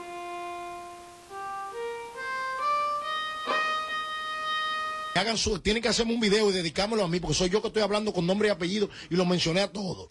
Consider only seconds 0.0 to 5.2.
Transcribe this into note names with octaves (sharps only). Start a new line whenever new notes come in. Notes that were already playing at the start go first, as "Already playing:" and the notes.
Already playing: F4
G4
A#4
C5
D5
D#5
D#5
D#5